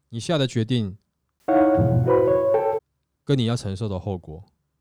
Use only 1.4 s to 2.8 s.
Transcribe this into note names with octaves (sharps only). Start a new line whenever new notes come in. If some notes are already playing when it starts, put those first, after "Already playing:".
D#4 E4 C#5 F5 F#5
E2 G#2 B2 F3
E4 F#4 B4 C5 B5
C#5
A4 G5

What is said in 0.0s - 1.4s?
你下的决定